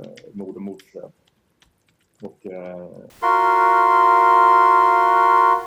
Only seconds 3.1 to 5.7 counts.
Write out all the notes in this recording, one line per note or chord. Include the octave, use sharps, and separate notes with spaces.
F4 F#4 A#4 C6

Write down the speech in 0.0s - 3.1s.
mord och mordförsök. Och eh,